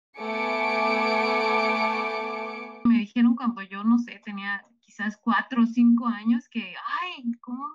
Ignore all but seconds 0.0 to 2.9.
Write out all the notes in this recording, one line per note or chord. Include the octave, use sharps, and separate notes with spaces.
A3 B3 G#5 D6 C#7 D7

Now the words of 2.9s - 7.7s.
me dijeron cuando yo, no sé, tenía quizás cuatro o cinco años, que, ay, cómo